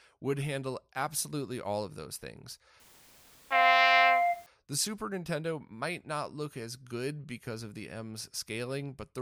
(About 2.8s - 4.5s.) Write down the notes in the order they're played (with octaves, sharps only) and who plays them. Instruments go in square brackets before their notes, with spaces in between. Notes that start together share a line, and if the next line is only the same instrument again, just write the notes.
[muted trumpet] C4 [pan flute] F5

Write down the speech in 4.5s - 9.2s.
The Super Nintendo might not look as good because of the M's scaling, but the